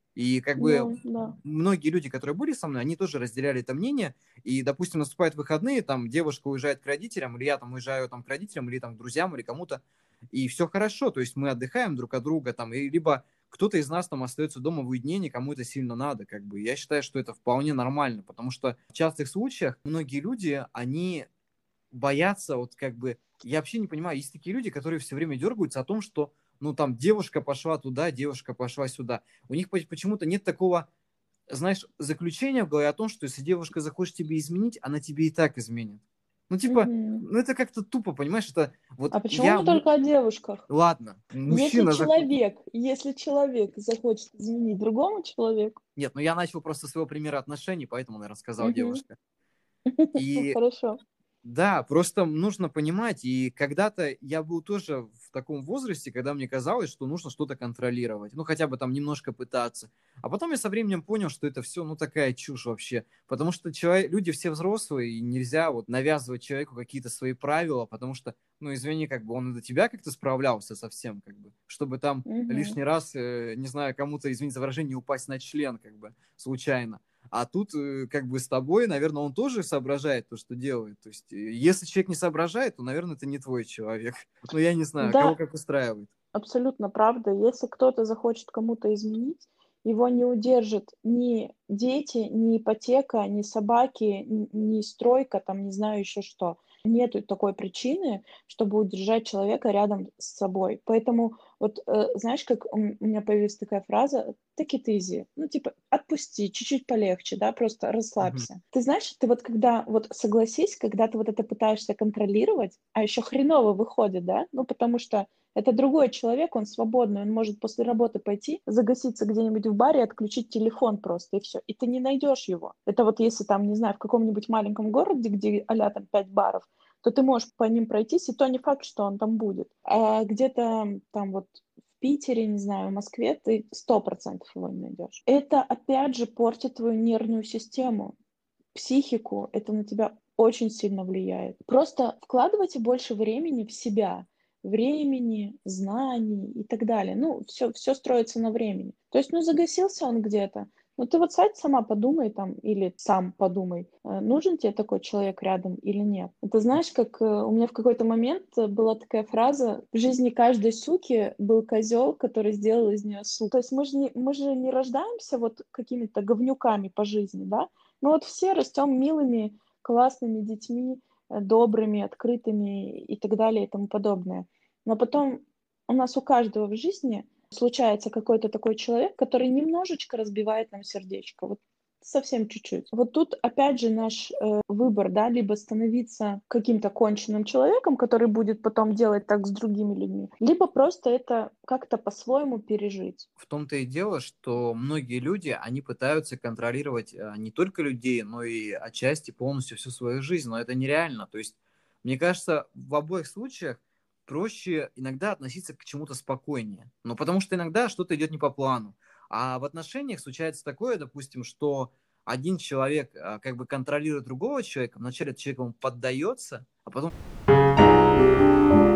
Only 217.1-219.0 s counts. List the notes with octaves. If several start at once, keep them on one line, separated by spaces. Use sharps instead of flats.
C#3 F#3
C2 D#4 F4 G#4 B4 A#5
C4 G4
D4 G4
G#3 F4 D5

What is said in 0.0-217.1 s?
И как бы ну, да. многие люди, которые были со мной, они тоже разделяли это мнение. И, допустим, наступают выходные, там девушка уезжает к родителям, или я там уезжаю там, к родителям, или там к друзьям, или кому-то. И все хорошо, то есть мы отдыхаем друг от друга, там, и либо кто-то из нас там остается дома в уединении, кому это сильно надо, как бы. Я считаю, что это вполне нормально, потому что в частых случаях многие люди, они боятся, вот как бы, я вообще не понимаю, есть такие люди, которые все время дергаются о том, что, ну, там, девушка пошла туда, девушка пошла сюда. У них почему-то нет такого, знаешь, заключения в голове о том, что если девушка захочет тебе изменить, она тебе и так изменит. Ну, типа, угу. ну это как-то тупо, понимаешь, это вот. А почему я... только о девушках? Ладно, мужчина. Если человек, захочет... если человек захочет изменить другому человеку. Нет, ну я начал просто с своего примера отношений, поэтому, наверное, сказал угу. девушка. И... Хорошо. Да, просто нужно понимать, и когда-то я был тоже в таком возрасте, когда мне казалось, что нужно что-то контролировать, ну хотя бы там немножко пытаться. А потом я со временем понял, что это все, ну такая чушь вообще, потому что человек, люди все взрослые, и нельзя вот навязывать человеку какие-то свои правила, потому что, ну извини, как бы он до тебя как-то справлялся совсем, как бы, чтобы там угу. лишний раз, э, не знаю, кому-то, извините за выражение, упасть на член, как бы, случайно. А тут э, как бы с тобой, наверное, он тоже соображает то, что делает. То есть, э, если человек не соображает, то, наверное, это не твой человек. Ну, я не знаю, да, кого как устраивает. Абсолютно правда. Если кто-то захочет кому-то изменить, его не удержит ни дети, ни ипотека, ни собаки, ни стройка, там, не знаю еще что. Нет такой причины, чтобы удержать человека рядом с собой. Поэтому вот э, знаешь, как у меня появилась такая фраза «take it easy», ну типа отпусти, чуть-чуть полегче, да, просто расслабься. Mm-hmm. Ты знаешь, ты вот когда, вот согласись, когда ты вот это пытаешься контролировать, а еще хреново выходит, да, ну потому что это другой человек, он свободный, он может после работы пойти, загаситься где-нибудь в баре, отключить телефон просто, и все. И ты не найдешь его. Это вот если там, не знаю, в каком-нибудь маленьком городе, где а там пять баров, то ты можешь по ним пройтись, и то не факт, что он там будет. А где-то там вот в Питере, не знаю, в Москве ты сто процентов его не найдешь. Это, опять же, портит твою нервную систему, психику. Это на тебя очень сильно влияет. Просто вкладывайте больше времени в себя, времени, знаний и так далее. Ну, все, все строится на времени. То есть, ну, загасился он где-то, ну, ты вот, Сать, сама подумай там, или сам подумай, э, нужен тебе такой человек рядом или нет. Это знаешь, как э, у меня в какой-то момент была такая фраза, в жизни каждой суки был козел, который сделал из нее сук. То есть мы же не, мы же не рождаемся вот какими-то говнюками по жизни, да? Мы вот все растем милыми, классными детьми, э, добрыми, открытыми и так далее и тому подобное. Но потом у нас у каждого в жизни случается какой-то такой человек, который немножечко разбивает нам сердечко. Вот совсем чуть-чуть. Вот тут опять же наш э, выбор, да, либо становиться каким-то конченным человеком, который будет потом делать так с другими людьми, либо просто это как-то по-своему пережить. В том-то и дело, что многие люди, они пытаются контролировать э, не только людей, но и отчасти полностью всю свою жизнь, но это нереально. То есть, мне кажется, в обоих случаях проще иногда относиться к чему-то спокойнее. Ну, потому что иногда что-то идет не по плану. А в отношениях случается такое, допустим, что один человек а, как бы контролирует другого человека, вначале этот человек ему поддается, а потом